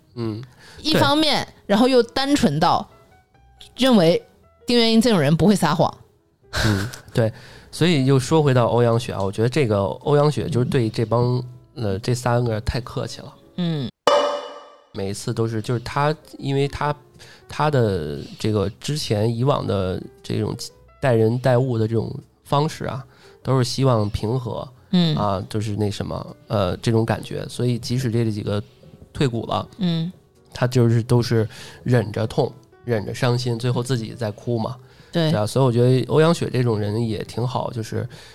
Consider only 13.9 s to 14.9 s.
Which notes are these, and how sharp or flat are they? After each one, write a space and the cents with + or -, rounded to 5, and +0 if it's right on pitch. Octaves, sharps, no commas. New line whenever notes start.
D5 -15